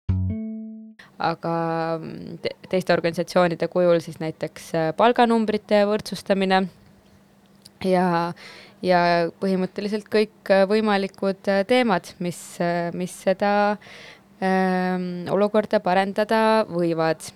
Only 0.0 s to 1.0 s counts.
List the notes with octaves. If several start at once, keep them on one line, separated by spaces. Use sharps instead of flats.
F#2
A3